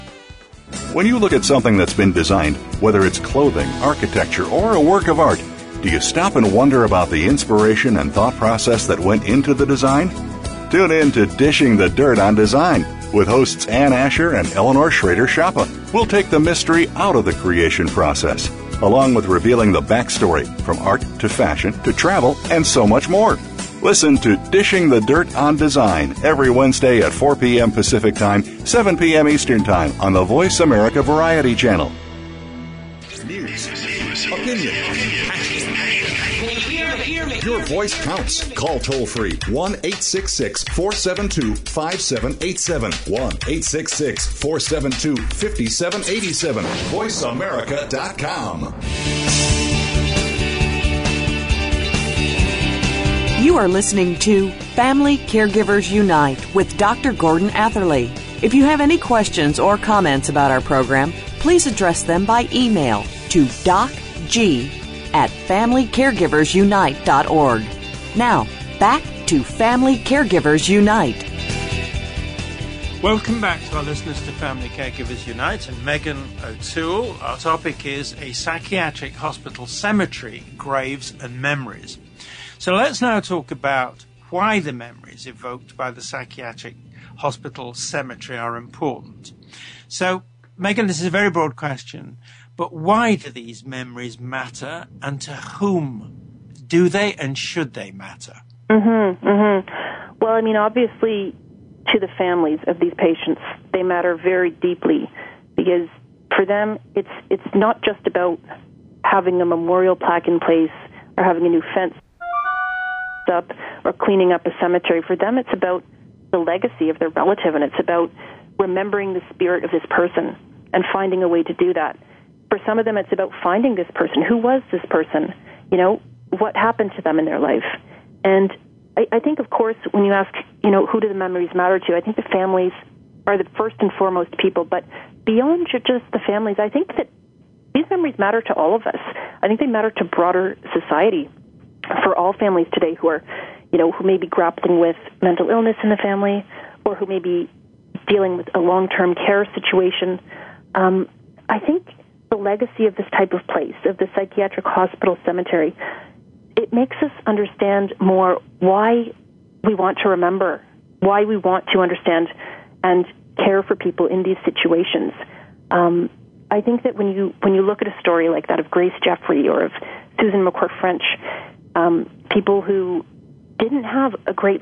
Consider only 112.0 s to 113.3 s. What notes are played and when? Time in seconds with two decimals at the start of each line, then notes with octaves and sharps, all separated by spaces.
112.21 F5
112.33 D6
112.45 F#5